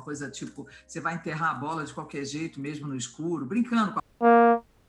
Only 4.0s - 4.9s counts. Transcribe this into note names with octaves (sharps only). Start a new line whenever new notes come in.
A#3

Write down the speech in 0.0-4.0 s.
coisa tipo, você vai enterrar a bola de qualquer jeito, mesmo no escuro, brincando com